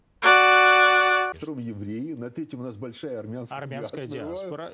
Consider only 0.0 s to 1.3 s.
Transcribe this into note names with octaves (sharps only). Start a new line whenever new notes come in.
F#4 D5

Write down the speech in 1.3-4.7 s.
на втором евреи, на третьем у нас большая армянская, армянская диаспора.